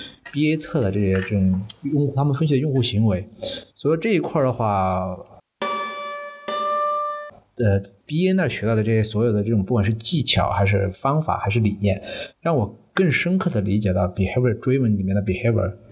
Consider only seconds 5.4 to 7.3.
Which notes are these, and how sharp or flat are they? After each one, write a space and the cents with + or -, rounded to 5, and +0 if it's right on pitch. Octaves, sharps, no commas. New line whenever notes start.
D5 -20
D5 +15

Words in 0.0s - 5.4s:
BA 测的这些这种用户，他们分析的用户行为。所以这一块的话，